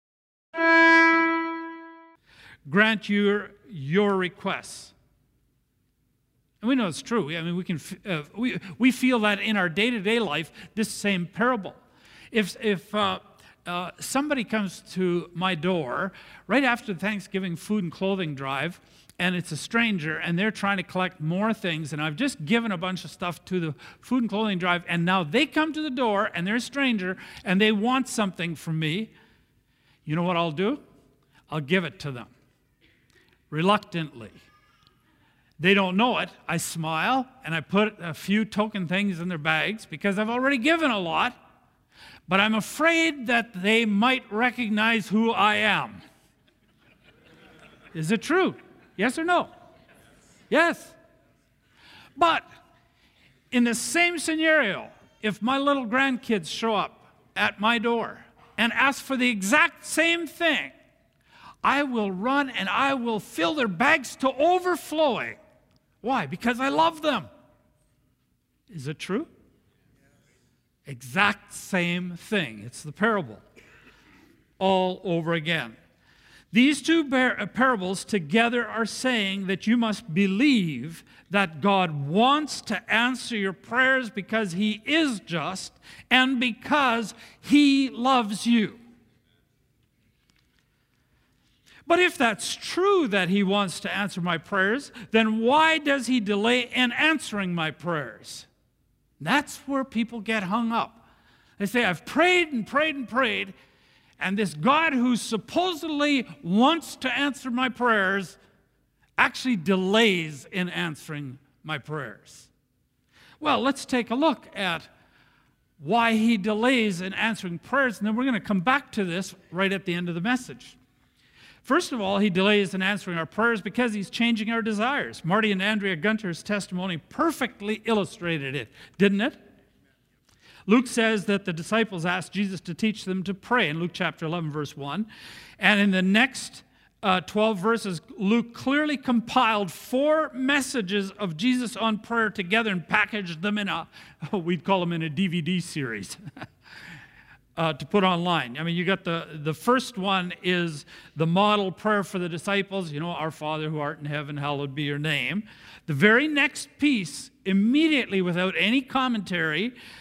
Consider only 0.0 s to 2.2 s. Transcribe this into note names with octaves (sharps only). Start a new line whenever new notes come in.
E4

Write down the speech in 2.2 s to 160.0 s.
grant you your requests? And we know it's true. I mean, we, can, uh, we, we feel that in our day to day life, this same parable. If, if uh, uh, somebody comes to my door right after the Thanksgiving food and clothing drive, and it's a stranger and they're trying to collect more things and i've just given a bunch of stuff to the food and clothing drive and now they come to the door and they're a stranger and they want something from me you know what i'll do i'll give it to them reluctantly they don't know it i smile and i put a few token things in their bags because i've already given a lot but i'm afraid that they might recognize who i am is it true Yes or no? Yes. But in the same scenario, if my little grandkids show up at my door and ask for the exact same thing, I will run and I will fill their bags to overflowing. Why? Because I love them. Is it true? Exact same thing. It's the parable all over again. These two uh, parables together are saying that you must believe that God wants to answer your prayers because He is just and because He loves you. But if that's true that He wants to answer my prayers, then why does He delay in answering my prayers? That's where people get hung up. They say, I've prayed and prayed and prayed, and this God who supposedly wants to answer my prayers actually delays in answering my prayers. Well, let's take a look at why he delays in answering prayers, and then we're going to come back to this right at the end of the message. First of all, he delays in answering our prayers because he's changing our desires. Marty and Andrea Gunter's testimony perfectly illustrated it, didn't it? Luke says that the disciples asked Jesus to teach them to pray in Luke chapter 11, verse 1. And in the next uh, 12 verses, Luke clearly compiled four messages of Jesus on prayer together and packaged them in a, we'd call them in a DVD series. uh, to put online. I mean, you got the, the first one is the model prayer for the disciples, you know, Our Father who art in heaven, hallowed be your name. The very next piece, immediately without any commentary,